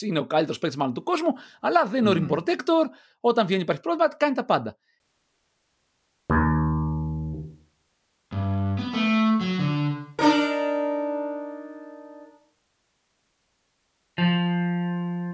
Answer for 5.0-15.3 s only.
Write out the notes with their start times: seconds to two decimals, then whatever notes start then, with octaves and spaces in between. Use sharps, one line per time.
6.30 D#2
8.32 G2
8.79 B3
8.93 A3
9.41 F#3
9.59 D3
10.19 D4 D#4 A#4
14.18 F3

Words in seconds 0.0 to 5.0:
Είναι ο καλύτερος παίκτης μάλλον του κόσμου, αλλά δεν είναι ο rim protector. Όταν βγαίνει υπάρχει πρόβλημα, κάνει τα πάντα